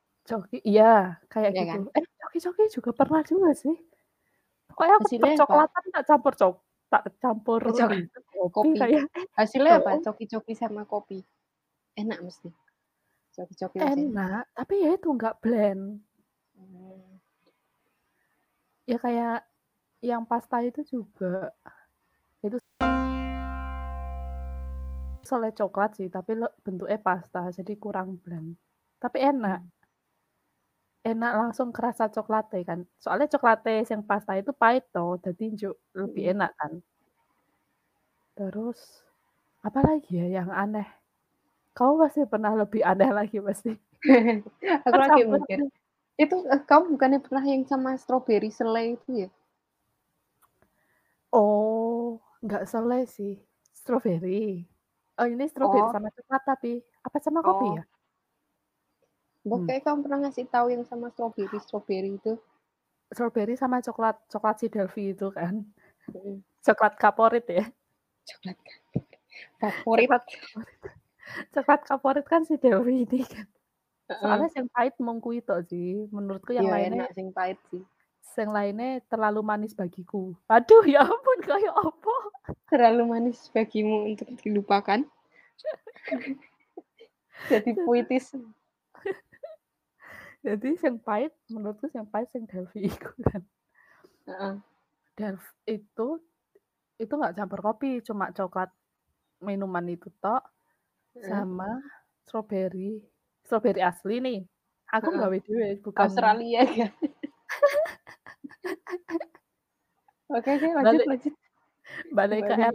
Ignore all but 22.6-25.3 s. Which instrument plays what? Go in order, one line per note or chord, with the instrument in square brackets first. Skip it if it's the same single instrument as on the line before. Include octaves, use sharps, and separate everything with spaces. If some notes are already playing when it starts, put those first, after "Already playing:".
[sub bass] C2 [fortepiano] C4 F5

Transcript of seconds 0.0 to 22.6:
coki, iya kayak ya gitu. kan? Eh coki-coki juga pernah juga sih. Pokoknya aku Hasilnya apa? percoklatan tak campur cok, tak campur Coki, itu kopi kopi. kayak Hasilnya apa? oh, Coki-coki sama kopi. Enak mesti. Coki-coki enak. Tapi ya itu nggak blend. Hmm. Ya kayak yang pasta itu juga itu